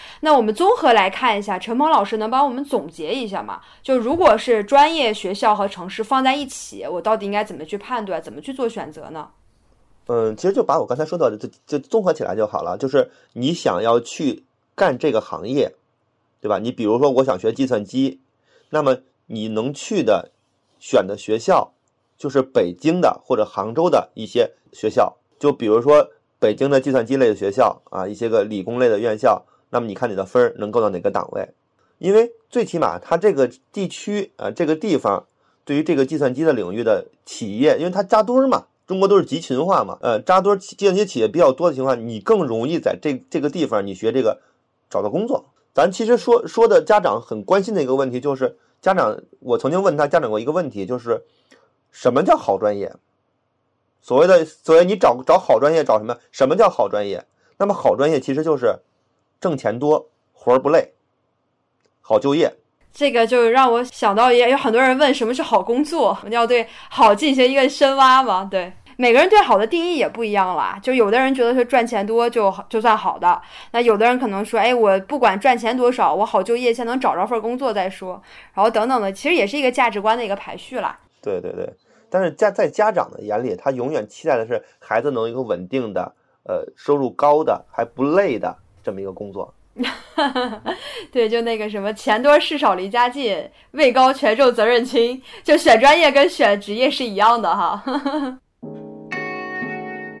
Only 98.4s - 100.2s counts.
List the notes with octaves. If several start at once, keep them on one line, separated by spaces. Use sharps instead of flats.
D#3 A3 C#4 G#4
D#3 A3 C#4 F#4 G#4
D#3 A3 C#4 G#4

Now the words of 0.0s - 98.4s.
那我们综合来看一下，陈鹏老师能帮我们总结一下吗？就如果是专业学校和城市放在一起，我到底应该怎么去判断，怎么去做选择呢？嗯，其实就把我刚才说到的就就综合起来就好了。就是你想要去干这个行业，对吧？你比如说我想学计算机，那么你能去的选的学校。就是北京的或者杭州的一些学校，就比如说北京的计算机类的学校啊，一些个理工类的院校，那么你看你的分儿能够到哪个档位？因为最起码它这个地区啊，这个地方对于这个计算机的领域的企业，因为它扎堆儿嘛，中国都是集群化嘛，呃，扎堆儿计算机企业比较多的情况，你更容易在这这个地方你学这个找到工作。咱其实说说的家长很关心的一个问题就是，家长我曾经问他家长过一个问题就是。什么叫好专业？所谓的所谓你找找好专业找什么？什么叫好专业？那么好专业其实就是挣钱多，活儿不累，好就业。这个就让我想到也有很多人问什么是好工作，要对好进行一个深挖嘛。对，每个人对好的定义也不一样啦。就有的人觉得说赚钱多就就算好的，那有的人可能说，哎，我不管赚钱多少，我好就业先能找着份工作再说，然后等等的，其实也是一个价值观的一个排序啦。对对对。但是家在家长的眼里，他永远期待的是孩子能有一个稳定的、呃收入高的还不累的这么一个工作。对，就那个什么钱多事少离家近，位高权重责任轻，就选专业跟选职业是一样的哈。